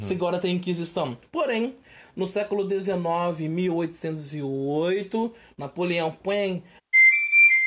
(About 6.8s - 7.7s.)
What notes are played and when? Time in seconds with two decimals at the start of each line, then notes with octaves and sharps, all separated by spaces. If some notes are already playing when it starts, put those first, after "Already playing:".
6.93 C7
7.12 D7
7.31 D7
7.50 C7